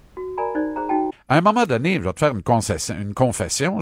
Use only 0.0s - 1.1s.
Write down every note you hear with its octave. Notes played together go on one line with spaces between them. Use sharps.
F#4
A#4 D5 G#5 A#5 B5
D#4 C5 D5
G#4 C5 A#5
D#4 F#4 G5 A5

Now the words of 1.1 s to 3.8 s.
à un moment donné, je vais te faire une, concession, une confession.